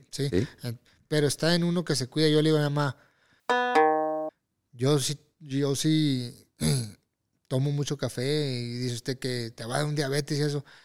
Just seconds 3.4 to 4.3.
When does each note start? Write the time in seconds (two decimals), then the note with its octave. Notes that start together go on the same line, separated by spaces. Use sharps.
3.49 B3
3.75 D#3